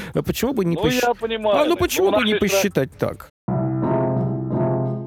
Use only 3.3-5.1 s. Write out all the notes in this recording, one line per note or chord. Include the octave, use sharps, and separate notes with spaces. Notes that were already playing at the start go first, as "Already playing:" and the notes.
C2
C3 F3 G#3
C2
C3 F3 G#3